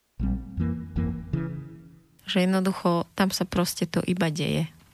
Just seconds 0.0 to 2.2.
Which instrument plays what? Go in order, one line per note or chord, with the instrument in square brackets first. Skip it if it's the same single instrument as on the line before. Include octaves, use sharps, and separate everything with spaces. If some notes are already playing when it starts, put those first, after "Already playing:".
[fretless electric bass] A#1 G#2 G3 C4
F2 E3 A#3
G1 F2 E3 A#3
C#3 E3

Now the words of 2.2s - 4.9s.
Že jednoducho tam sa proste to iba deje.